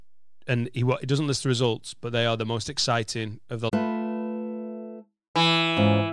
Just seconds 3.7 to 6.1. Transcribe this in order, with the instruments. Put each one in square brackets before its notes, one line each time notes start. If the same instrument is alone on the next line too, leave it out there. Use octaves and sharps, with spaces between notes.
[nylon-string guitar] A3 F4 B4
[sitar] E3
[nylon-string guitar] G#2 C#4 F4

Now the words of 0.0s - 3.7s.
And he, he doesn't list the results, but they are the most exciting of the